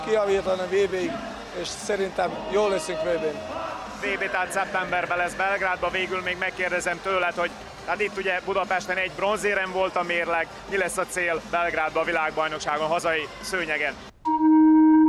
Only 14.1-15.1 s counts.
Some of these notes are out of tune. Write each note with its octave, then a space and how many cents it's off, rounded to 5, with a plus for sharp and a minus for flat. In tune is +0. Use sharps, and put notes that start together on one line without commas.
D#4 +10